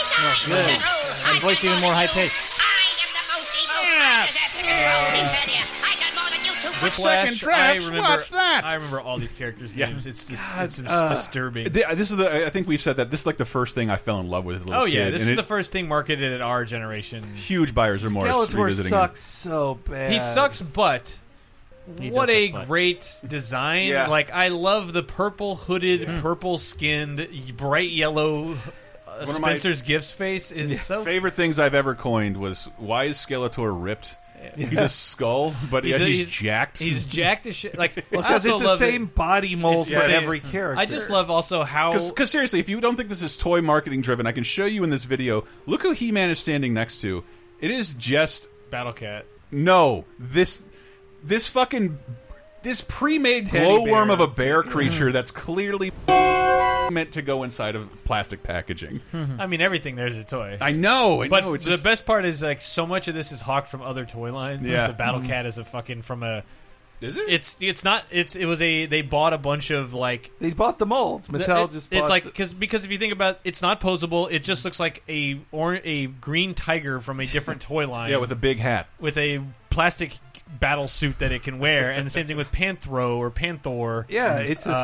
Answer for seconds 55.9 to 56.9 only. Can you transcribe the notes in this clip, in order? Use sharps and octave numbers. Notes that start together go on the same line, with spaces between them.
F#4 C5
B5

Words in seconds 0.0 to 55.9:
is I oh, who good. should rule. And I voice can even more more than you. high-pitched. I the most evil. I deserve to control Eternia. I got more than you two Whiplash. second drafts, I remember, watch that. I remember all these characters' Yeah. names. It's just God, it's uh, disturbing. Th- This is the. I think we've said that this is like the first thing I fell in love with as a little oh yeah, kid, this and is it- the first thing marketed at our generation. huge buyer's remorse. Skeletor revisiting sucks so bad. He sucks, but He what a suck butt. great design! Yeah. Like I love the purple hooded, purple skinned, bright yellow. One Spencer's Gifts face is so Favorite things I've ever coined was why is Skeletor ripped? He's a skull, but he's, a- he's, jacked. He's jacked as shit. Like I because also it's the love it- same body mold It's for the same- every character. I just love also how Because seriously, if you don't think this is toy marketing driven, I can show you in this video. Look who He Man is standing next to. It is just Battle Cat. no this this fucking this pre-made Teddy glowworm bear. of a bear creature that's clearly